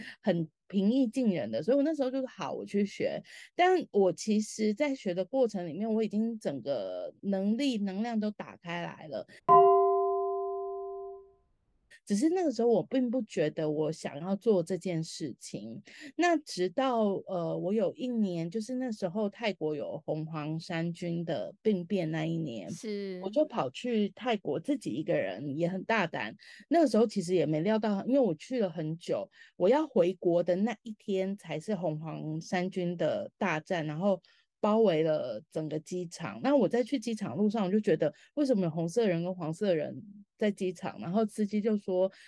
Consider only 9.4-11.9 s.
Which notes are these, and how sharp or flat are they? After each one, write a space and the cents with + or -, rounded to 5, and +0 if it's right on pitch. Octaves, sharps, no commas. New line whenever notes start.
G4 +0 F5 +0 C6 -35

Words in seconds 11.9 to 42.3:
只是那个时候，我并不觉得我想要做这件事情。那直到呃，我有一年，就是那时候泰国有红黄山军的病变那一年，是我就跑去泰国自己一个人，也很大胆。那个时候其实也没料到，因为我去了很久，我要回国的那一天才是红黄山军的。呃大战，然后包围了整个机场。那我在去机场路上，我就觉得为什么有红色人跟黄色人在机场？然后司机就说